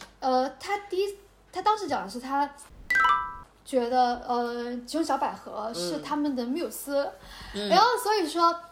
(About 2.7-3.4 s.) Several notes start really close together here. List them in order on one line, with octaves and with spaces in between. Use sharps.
B6 G6 E6 B5 D6